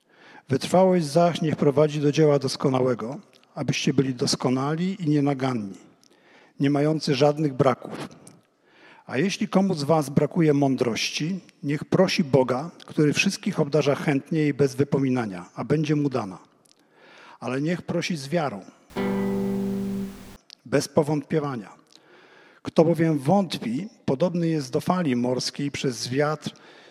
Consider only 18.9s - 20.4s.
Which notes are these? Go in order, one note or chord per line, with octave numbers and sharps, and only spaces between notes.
B2 G3 B3